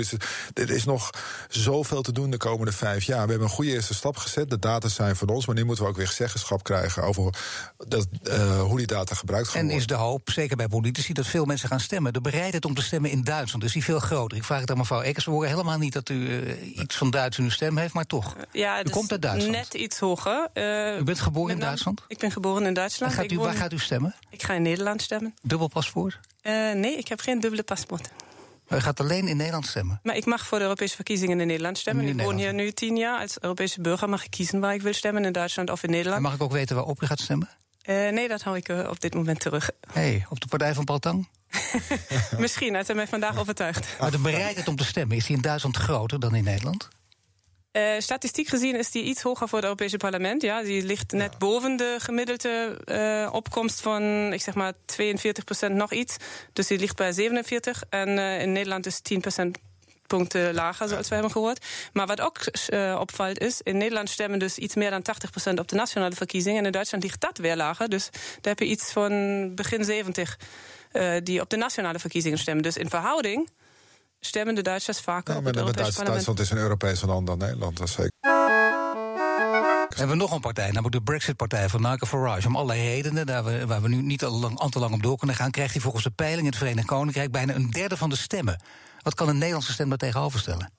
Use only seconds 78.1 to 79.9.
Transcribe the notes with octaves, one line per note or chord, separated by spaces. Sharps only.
C#4 E4 G#5
A3 G#5
C#4 E4
A3
D#4 F#4
A3 G#5
F#5
D#4 F#4
E5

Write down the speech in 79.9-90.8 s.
We hebben nog een partij, namelijk de Brexit-partij van Nigel Farage. Om allerlei redenen, daar we, waar we nu niet al, lang, al te lang op door kunnen gaan... krijgt hij volgens de peiling in het Verenigd Koninkrijk... bijna een derde van de stemmen. Wat kan een Nederlandse stem daar tegenover stellen?